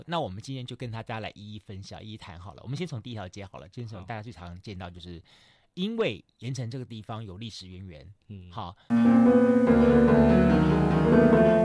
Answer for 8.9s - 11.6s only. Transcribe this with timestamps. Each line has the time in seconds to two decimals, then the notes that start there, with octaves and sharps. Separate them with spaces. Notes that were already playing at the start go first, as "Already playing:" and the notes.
Already playing: A#2
9.05 A#2 C4
9.25 A#2 B3
9.46 C4
9.67 D2 A#3
9.80 B3
9.88 D3 A#3
10.08 D2 A3
10.29 F#3
10.50 D#3
10.70 G#3
10.91 D#3
11.05 A#3
11.12 A3 B3
11.33 F3 A3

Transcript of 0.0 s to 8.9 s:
那我们今天就跟大家来一一分享，一一谈好了。我们先从第一条街好了，就是从大家最常见到，就是因为盐城这个地方有历史渊源，嗯，好。